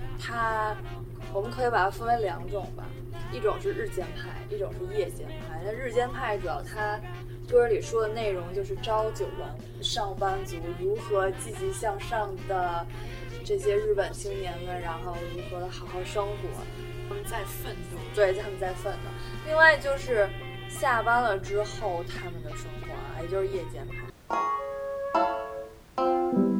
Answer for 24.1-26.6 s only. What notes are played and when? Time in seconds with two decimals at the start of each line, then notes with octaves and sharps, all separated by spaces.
24.30 G#4 A#4 C#6
24.58 C#5
25.14 E4 A4 F5
25.98 C4 F4
26.32 G3 B3 E4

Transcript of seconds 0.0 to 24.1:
它我们可以把它分为两种吧，一种是日间派，一种是夜间派。那日间派主要它歌里说的内容就是朝九晚五，上班族如何积极向上的这些日本青年们，然后如何的好好生活，他们在奋斗，对，他们在奋斗。另外就是下班了之后他们的生活啊，也就是夜间派，